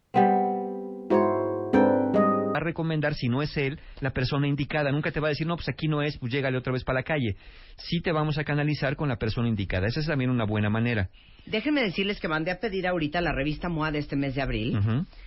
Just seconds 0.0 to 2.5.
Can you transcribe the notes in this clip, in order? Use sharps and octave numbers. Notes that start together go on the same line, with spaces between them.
G3 B3 C4
G#2 E4 F#4 C5 C#5
G#2 C4 D4 A4 B4 G5
G3 G#3 D#5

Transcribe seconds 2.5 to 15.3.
a recomendar, si no es él, la persona indicada. Nunca te va a decir, no, pues aquí no es, pues llégale otra vez para la calle. Sí te vamos a canalizar con la persona indicada. Esa es también una buena manera. Déjenme decirles que mandé a pedir ahorita la revista MOA de este mes de abril. Ujú.